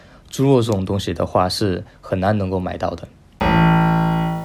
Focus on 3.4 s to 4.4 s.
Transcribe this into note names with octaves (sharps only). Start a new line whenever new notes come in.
A1